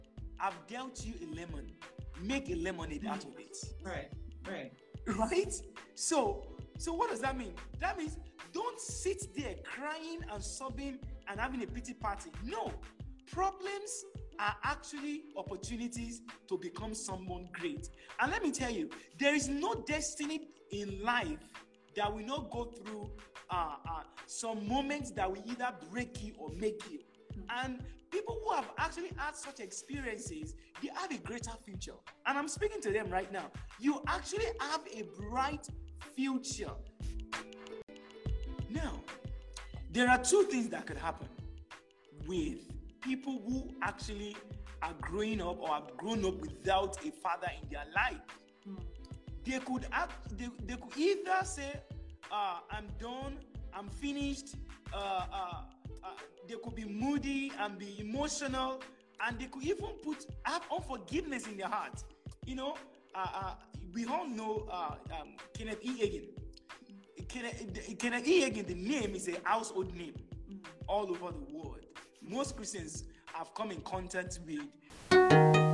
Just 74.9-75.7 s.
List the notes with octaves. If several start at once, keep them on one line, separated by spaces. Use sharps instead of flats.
F#4
D#3
D#5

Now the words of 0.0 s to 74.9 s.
have dealt you a lemon, make a lemonade out of it. Right, right. Right? So, so what does that mean? That means don't sit there crying and sobbing and having a pity party. No. Problems are actually opportunities to become someone great. And let me tell you, there is no destiny in life that will not go through uh, uh, some moments that will either break you or make you. And people who have actually had such experiences, they have a greater future. And I'm speaking to them right now. You actually have a bright future. Now, there are two things that could happen with people who actually are growing up or have grown up without a father in their life. They could act, they, they could either say, uh, I'm done, I'm finished, uh, uh, uh, they could be moody and be emotional, and they could even put have unforgiveness in their heart. You know, uh, uh, we all know um, Kenneth E. Hagin. Kenneth, E. Hagin, the name is a household name all over the world. Most Christians have come in contact with